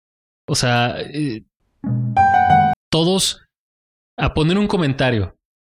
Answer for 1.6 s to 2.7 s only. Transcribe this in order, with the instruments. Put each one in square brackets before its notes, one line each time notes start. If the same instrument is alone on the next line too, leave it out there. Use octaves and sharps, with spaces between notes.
[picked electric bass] B2 G#3 C#4
[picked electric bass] F#2 [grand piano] G5
[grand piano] F#5
[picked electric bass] D#3 G#3 [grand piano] F#5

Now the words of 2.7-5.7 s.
todos a poner un comentario